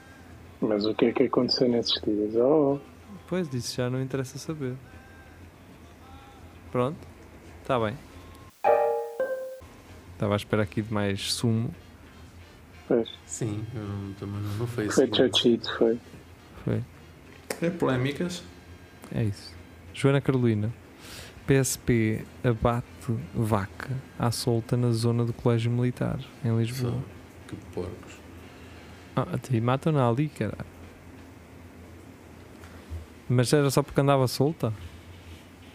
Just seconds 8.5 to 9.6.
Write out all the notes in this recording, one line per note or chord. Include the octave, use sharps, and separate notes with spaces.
A#4 D5 D#5 G5 G#5
C5